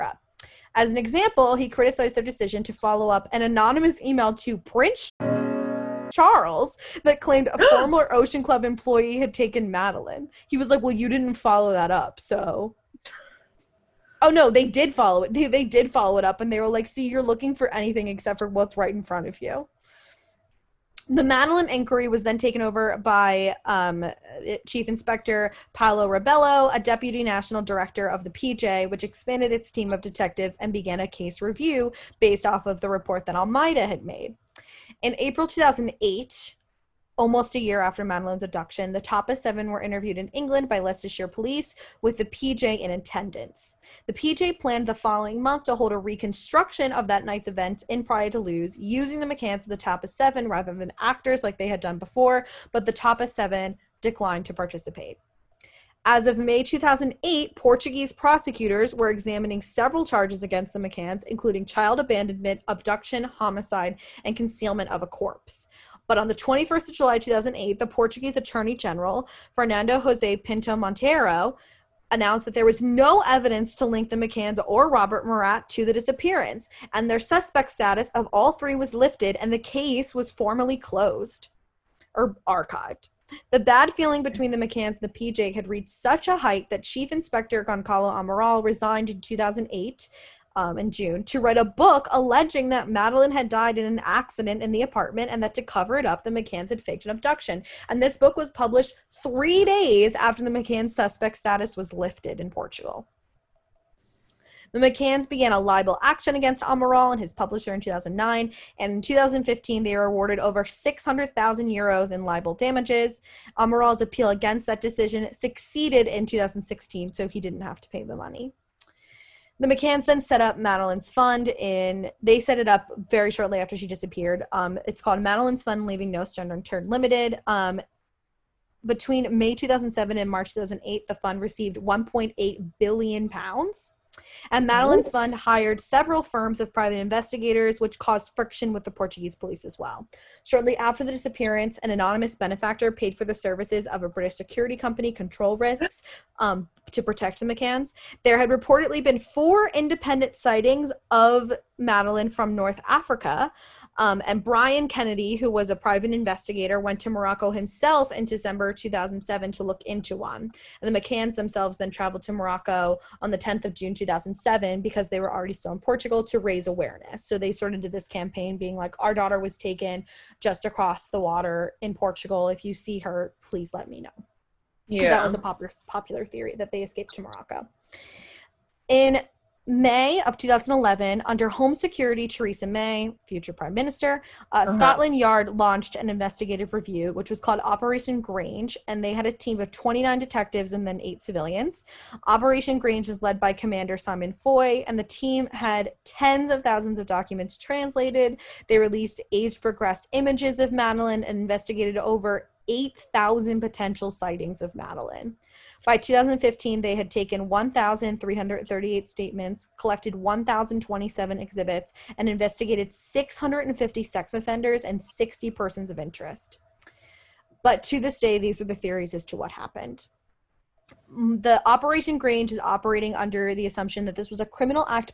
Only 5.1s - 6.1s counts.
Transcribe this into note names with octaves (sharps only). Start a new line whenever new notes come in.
B2 G#3 C#4